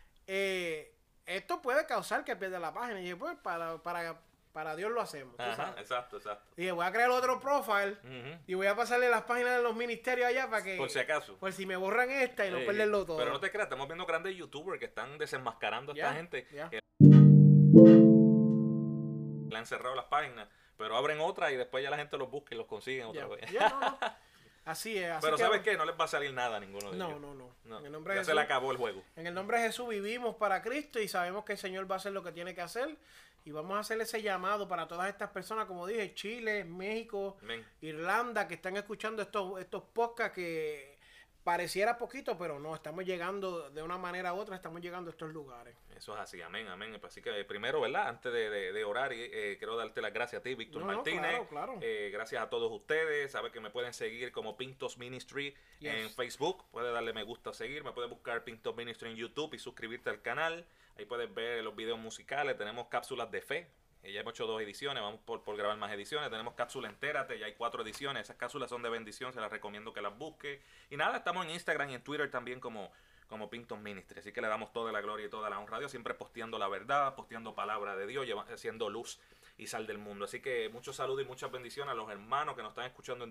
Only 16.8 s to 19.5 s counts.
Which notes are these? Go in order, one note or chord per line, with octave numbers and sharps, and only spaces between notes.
D3 G3 A#3
E3 A3 E4 A4 C5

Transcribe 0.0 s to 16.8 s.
eh, esto puede causar que pierda la página. Y dije, pues, para, para, para Dios lo hacemos. tú Ajá, sabes. exacto, exacto. Y dije, voy a crear otro profile y voy a pasarle las páginas de los ministerios allá para que... Por si acaso. Por si me borran esta y no Sí, perderlo todo. Pero no te creas, estamos viendo grandes youtubers que están desenmascarando a esta gente que